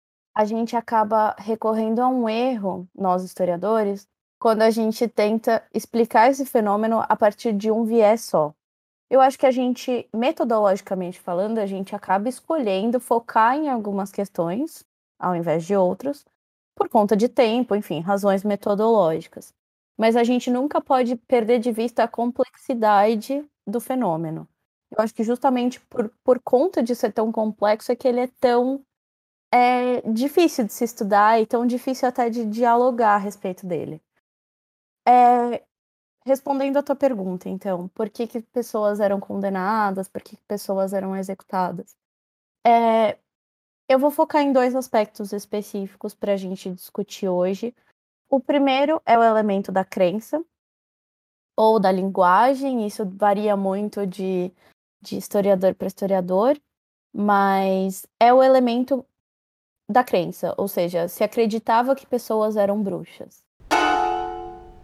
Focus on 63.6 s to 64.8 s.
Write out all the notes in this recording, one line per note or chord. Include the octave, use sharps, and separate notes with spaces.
G#3 F4 A4 F#5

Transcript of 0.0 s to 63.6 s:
a gente acaba recorrendo a um erro, nós historiadores, quando a gente tenta explicar esse fenômeno a partir de um viés só. Eu acho que a gente, metodologicamente falando, a gente acaba escolhendo focar em algumas questões ao invés de outras, por conta de tempo, enfim, razões metodológicas. Mas a gente nunca pode perder de vista a complexidade do fenômeno. Eu acho que justamente por, por conta de ser tão complexo é que ele é tão é, difícil de se estudar e tão difícil até de dialogar a respeito dele. É, respondendo à tua pergunta, então, por que, que pessoas eram condenadas, por que, que pessoas eram executadas? É, eu vou focar em dois aspectos específicos para a gente discutir hoje. O primeiro é o elemento da crença, ou da linguagem, isso varia muito de, de historiador para historiador, mas é o elemento da crença, ou seja, se acreditava que pessoas eram bruxas.